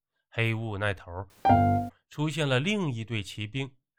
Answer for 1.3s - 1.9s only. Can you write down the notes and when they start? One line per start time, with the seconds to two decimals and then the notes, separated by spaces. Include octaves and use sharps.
1.45 G5
1.49 G1 F5